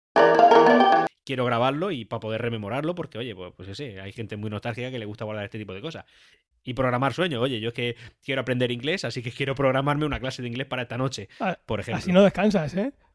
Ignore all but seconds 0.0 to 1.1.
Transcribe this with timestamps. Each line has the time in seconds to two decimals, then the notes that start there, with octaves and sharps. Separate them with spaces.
0.16 E3 A#4 D5
0.35 E4 F5
0.51 E3 E4 A#4
0.66 B3 D5
0.80 G4
0.92 E3